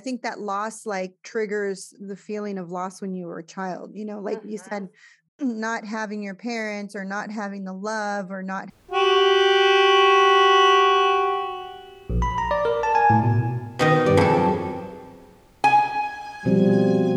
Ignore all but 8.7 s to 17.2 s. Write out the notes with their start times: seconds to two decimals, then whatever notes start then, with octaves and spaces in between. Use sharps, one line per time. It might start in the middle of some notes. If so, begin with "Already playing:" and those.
8.91 F#4 G4
12.10 A#1
12.22 B5
12.38 A#5
12.51 D5
12.65 A#4
12.83 A5
12.95 G#5
13.10 A2
13.23 B2
13.79 B2 D#3 D#5
14.06 G2 G3 D5
14.17 F2 G#4 A4
14.36 F#3
15.64 G#5
16.45 B2 F3 G3 C4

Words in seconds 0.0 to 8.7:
think that loss like triggers the feeling of loss when you were a child you know like mm-hmm. you said not having your parents or not having the love or not